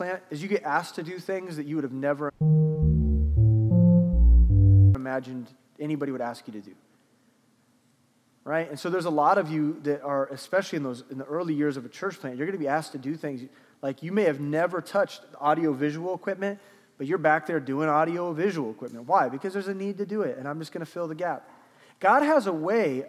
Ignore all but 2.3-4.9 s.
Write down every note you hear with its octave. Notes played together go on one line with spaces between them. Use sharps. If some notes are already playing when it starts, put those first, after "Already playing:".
D#3
D2
A2
F3
A#1
G2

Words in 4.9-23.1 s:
imagined anybody would ask you to do. Right? And so there's a lot of you that are, especially in those in the early years of a church plant, you're going to be asked to do things like you may have never touched audio visual equipment, but you're back there doing audio visual equipment. Why? Because there's a need to do it, and I'm just going to fill the gap. God has a way